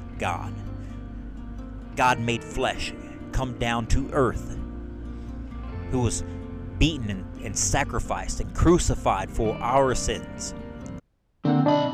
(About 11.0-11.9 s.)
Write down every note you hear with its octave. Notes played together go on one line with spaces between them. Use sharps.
D3 A#3 C4 F#5
B1 D4 D#5 B5